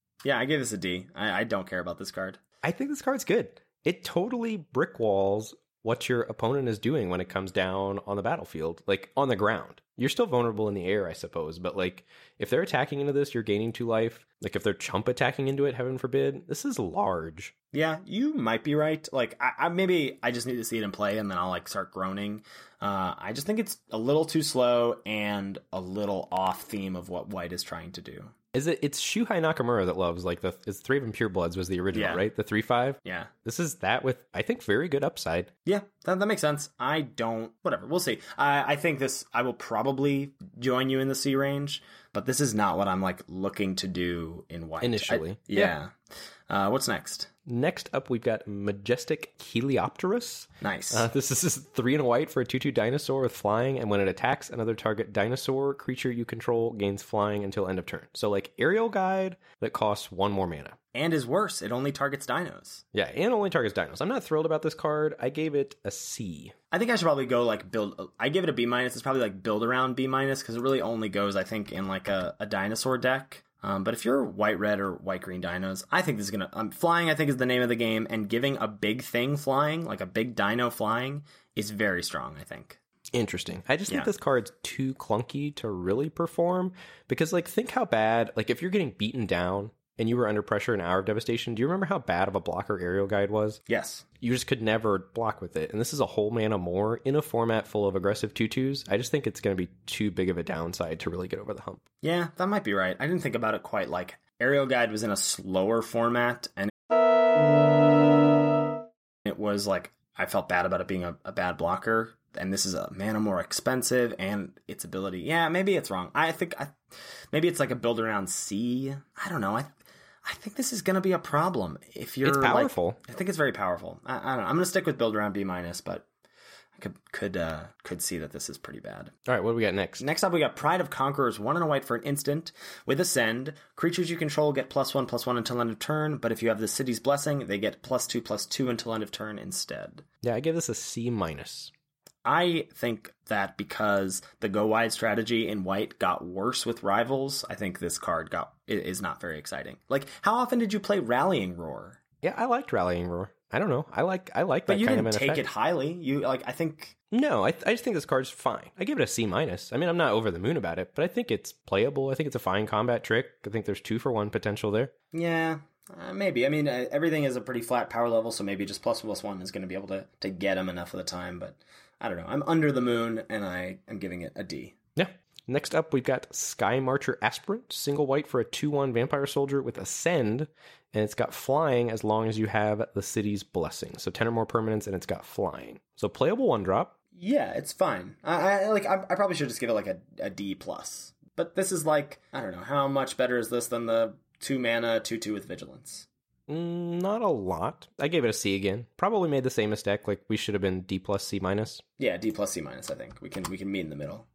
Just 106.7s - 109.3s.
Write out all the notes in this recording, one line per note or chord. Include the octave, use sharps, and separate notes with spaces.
B3 A#4 E5
D3 D4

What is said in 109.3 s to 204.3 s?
it was like I felt bad about it being a, a bad blocker. And this is a mana more expensive, and its ability. Yeah, maybe it's wrong. I think I, maybe it's like a build around C. I don't know. I I think this is going to be a problem if you're It's like- powerful. I think it's very powerful. I, I don't know. I'm going to stick with build around B minus, but I could could uh, could see that this is pretty bad. All right, what do we got next? Next up, we got Pride of Conquerors, one and a white for an instant. With Ascend, creatures you control get plus one, plus one until end of turn, but if you have the city's blessing, they get plus two, plus two until end of turn instead. Yeah, I give this a C minus. I think that because the go wide strategy in white got worse with rivals, I think this card got is not very exciting. Like, how often did you play Rallying Roar? Yeah, I liked Rallying Roar. I don't know. I like I like that But you kind didn't of an take effect. it highly. You like, I think No, I, I just think this card's fine. I give it a C minus. I mean, I'm not over the moon about it, but I think it's playable. I think it's a fine combat trick. I think there's two for one potential there. Yeah, uh, maybe. I mean, uh, everything is a pretty flat power level, so maybe just plus plus one is going to be able to to get him enough of the time. But I don't know. I'm under the moon, and I am giving it a D. Yeah. Next up, we've got Skymarcher Aspirant, single white for a 2 1 vampire soldier with Ascend, and it's got flying as long as you have the city's blessing. So 10 or more permanents, and it's got flying. So playable one drop. Yeah, it's fine. I, I like. I, I probably should just give it like a, a D plus. But this is like I don't know how much better is this than the two mana two two with vigilance. Mm, not a lot. I gave it a C again. Probably made the same mistake. Like we should have been D plus C minus. Yeah, D plus C minus. I think we can we can meet in the middle.